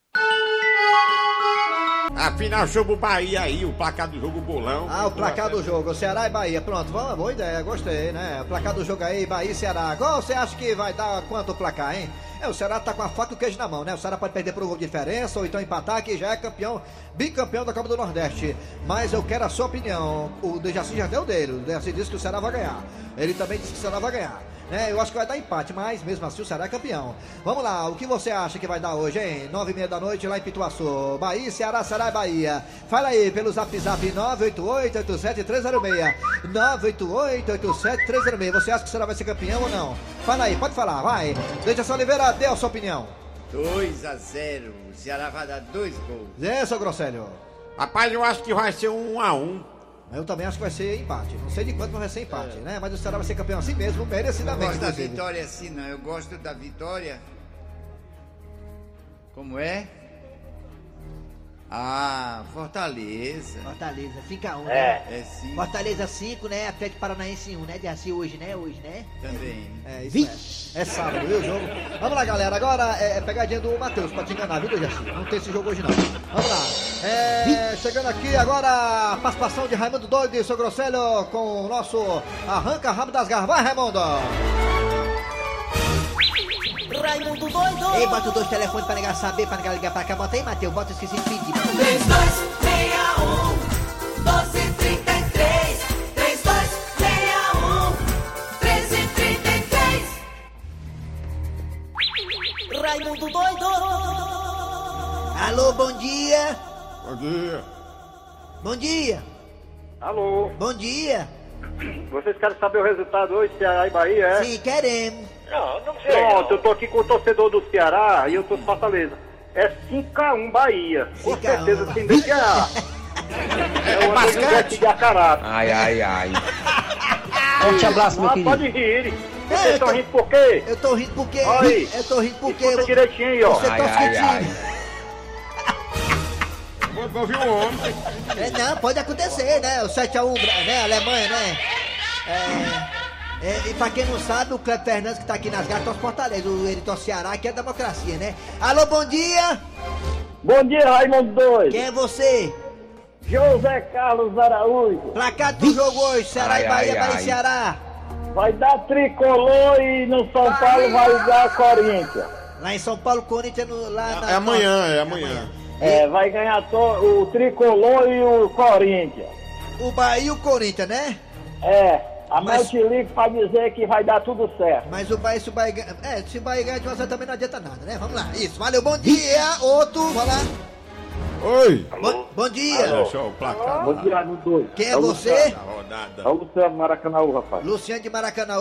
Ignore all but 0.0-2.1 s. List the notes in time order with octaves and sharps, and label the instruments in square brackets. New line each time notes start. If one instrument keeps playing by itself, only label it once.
[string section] A4 [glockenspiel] F#6
[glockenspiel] F#7
[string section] A4 [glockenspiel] F#6
[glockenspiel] B6
[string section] G#4 [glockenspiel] F#6
[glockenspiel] C#6
[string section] G#4 [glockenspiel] F#7
[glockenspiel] F#7
[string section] G#4 [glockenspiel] E6
[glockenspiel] C#7
[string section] E4 [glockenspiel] E6
[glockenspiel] E6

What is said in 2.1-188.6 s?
A final jogo Bahia aí, o placar do jogo bolão. Ah, o placar do jogo, Ceará e Bahia. Pronto, vamos, boa ideia, gostei, né? O placar do jogo aí, Bahia e Ceará. Qual você acha que vai dar quanto o placar, hein? É, o Ceará tá com a faca e o queijo na mão, né? O Ceará pode perder por um gol de diferença ou então empatar, que já é campeão, bicampeão da Copa do Nordeste. Mas eu quero a sua opinião. O Dejaci já deu dele. O Dejaci disse que o Ceará vai ganhar. Ele também disse que o Ceará vai ganhar. Né? Eu acho que vai dar empate, mas mesmo assim o Ceará é campeão. Vamos lá, o que você acha que vai dar hoje, hein? Nove e meia da noite lá em Pituaçu. Bahia, Ceará, Ceará e Bahia. Fala aí pelo zap zap 988-87306. 988-87306. Você acha que o Ceará vai ser campeão ou não? Fala aí, pode falar, vai. Deixa Oliveira, dê a sua opinião. 2 a 0 O Ceará vai dar dois gols. Zé, seu Grosselho. Rapaz, eu acho que vai ser um a um. Eu também acho que vai ser empate. Não sei de quanto, mas vai ser empate, né? Mas o Ceará vai ser campeão assim mesmo, Eu merecidamente. gosto da inclusive. vitória assim, não. Eu gosto da vitória. Como é? Ah, Fortaleza. Fortaleza, fica um, É. né? É sim. Fortaleza 5, né? Atlético Paranaense 1, né? De assim hoje, né? Hoje, né? Também. É, isso é. É sábado, viu, o jogo? Vamos lá, galera. Agora é, é pegadinha do Matheus, pra te enganar, viu, Dejaci? Não tem esse jogo hoje, não. Vamos lá. É, chegando aqui agora a participação de Raimundo Doido e seu Grosselho com o nosso Arranca Rabo das Garras. Vai, Raimundo! Raimundo doido. Ei, bota os dois telefones pra negar saber, pra negar ligar pra cá. Bota aí, Matheus. Bota esqueci de pedir. 3261 1233 3261 1333 Raimundo doido. Alô, bom dia. Bom dia. Bom dia. Alô, Bom dia. vocês querem saber o resultado hoje, Ceará e Bahia, é? Sim, queremos. Não, não sei. Pronto, eu tô aqui com o torcedor do Ceará e eu tô de Fortaleza. É 5x1 Bahia. Com 5 a 1. certeza, sem deixar. É o basquete de Acará. Ai, ai, ai. Forte abraço, meu querido. Pode rir. É, Vocês eu estão rindo por quê? Eu tô rindo porque. Olha aí. Eu tô rindo porque. Escuta direitinho aí, ó. Você Ai, torce ai, vou ouvir o homem. É, não, pode acontecer, né? O 7x1, né? Alemanha, né? É, é, e pra quem não sabe, o Cleber Fernandes que tá aqui nas gatas torce Fortaleza. O, ele torce Ceará, que é democracia, né? Alô, bom dia! Bom dia, Raimundo 2. Quem é você? José Carlos Araújo. Placar do jogo hoje, Ceará Ai, e Bahia, ai, Bahia ai. e Ceará. Vai dar tricolor e no São Paulo vai dar Corinthians. Lá em São Paulo, Corinthians, no, lá na... É amanhã, é amanhã. É, vai ganhar to- o tricolor e o Corinthians. O Bahia e o Corinthians, né? É, a Mas- Mas... liga pra dizer que vai dar tudo certo. Mas o Bahia, se o Bahia ganha... É, se o Bahia ganhar de zero também não adianta nada, né? Vamos lá. Isso, valeu, bom dia. Outro, vamos lá. Oi. Bom, bom dia. Olha só o placar Bom dia, no dois. Quem é o você? da rodada. É o Luciano Maracanã, rapaz. Luciano de Maracanã.